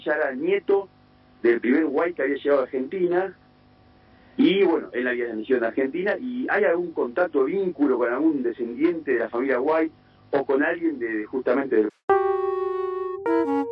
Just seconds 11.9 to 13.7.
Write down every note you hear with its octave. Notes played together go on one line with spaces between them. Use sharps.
F#4 G4
E4 A#4
C#4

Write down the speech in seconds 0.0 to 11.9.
ya era nieto del primer White que había llegado a Argentina, y bueno, él había nacido en Argentina, y hay algún contacto, vínculo con algún descendiente de la familia White, o con alguien de justamente del